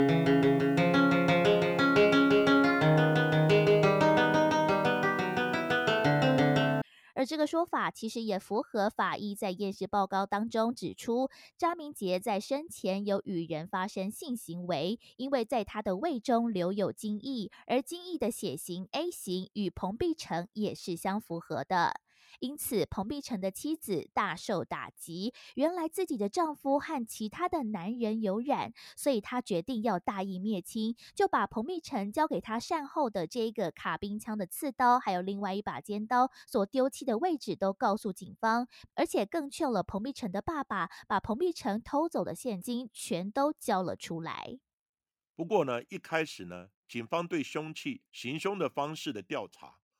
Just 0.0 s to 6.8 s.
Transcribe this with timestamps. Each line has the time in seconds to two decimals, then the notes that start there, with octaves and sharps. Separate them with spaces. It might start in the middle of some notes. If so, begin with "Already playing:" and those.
Already playing: C#3
0.09 E3
0.26 C#3
0.43 C#3
0.60 C#3
0.77 F3
0.94 C#4
1.11 F3
1.28 F3
1.45 G#3
1.62 F3
1.79 C#4
1.96 G#3
2.12 C#4
2.30 G#3
2.47 C#4
2.64 F4
2.81 D#3
2.97 B3
3.15 B3
3.32 D#3
3.49 G#3
3.67 G#3
3.83 G3
4.01 D#4
4.17 B3
4.34 D#4
4.51 D#4
4.68 G3
4.85 B3
5.03 G4
5.19 F#3
5.37 B3
5.53 E4
5.70 B3
5.87 A3
6.04 D3
6.22 C4
6.38 D3
6.56 A3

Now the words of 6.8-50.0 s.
而这个说法其实也符合法医在验尸报告当中指出，张明杰在生前有与人发生性行为，因为在他的胃中留有精液，而精液的血型 A 型与彭碧成也是相符合的。因此，彭碧成的妻子大受打击。原来自己的丈夫和其他的男人有染，所以她决定要大义灭亲，就把彭碧成交给他善后的这一个卡宾枪的刺刀，还有另外一把尖刀所丢弃的位置都告诉警方，而且更劝了彭碧成的爸爸，把彭碧成偷走的现金全都交了出来。不过呢，一开始呢，警方对凶器行凶的方式的调查